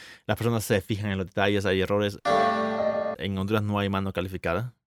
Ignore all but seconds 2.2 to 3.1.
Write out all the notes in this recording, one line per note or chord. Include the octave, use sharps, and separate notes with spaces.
A2 G3 D4 F5
D#5